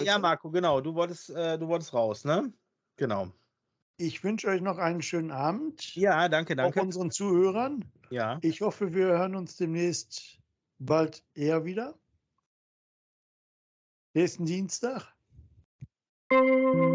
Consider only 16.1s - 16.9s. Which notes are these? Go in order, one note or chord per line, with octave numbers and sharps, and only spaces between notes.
C4 C5 C6
E3